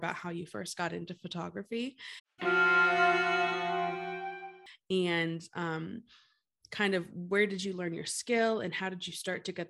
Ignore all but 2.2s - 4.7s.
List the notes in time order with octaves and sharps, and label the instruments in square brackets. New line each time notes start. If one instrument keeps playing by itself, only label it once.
[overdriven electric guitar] F3 [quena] F4 [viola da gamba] F#4
[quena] G5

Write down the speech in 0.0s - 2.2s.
about how you first got into photography